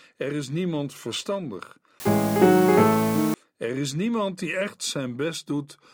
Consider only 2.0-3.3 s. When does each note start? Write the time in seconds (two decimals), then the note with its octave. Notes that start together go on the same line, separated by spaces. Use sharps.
2.05 A1 G#3 G#4
2.36 G#4
2.41 G#2 D#3 F#3 F#4
2.68 G#4
2.77 A1 A3 A4
3.15 D#3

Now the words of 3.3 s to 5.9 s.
Er is niemand die echt zijn best doet